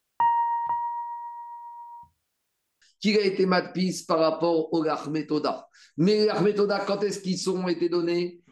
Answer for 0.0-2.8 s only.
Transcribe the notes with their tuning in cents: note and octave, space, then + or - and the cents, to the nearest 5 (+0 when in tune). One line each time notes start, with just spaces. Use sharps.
A#5 +10
A#5 +25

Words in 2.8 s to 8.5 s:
Qu'il a été matpis par rapport au l'armée Toda. Mais l'armée Toda, quand est-ce qu'ils ont été donnés?